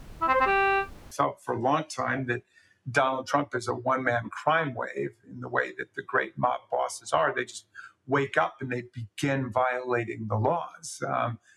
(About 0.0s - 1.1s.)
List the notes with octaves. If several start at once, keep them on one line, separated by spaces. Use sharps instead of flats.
E4
C4
C5
C4
G4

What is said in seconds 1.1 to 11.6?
felt for a long time that Donald Trump is a one man crime wave in the way that the great mob bosses are. They just wake up and they begin violating the laws. Um,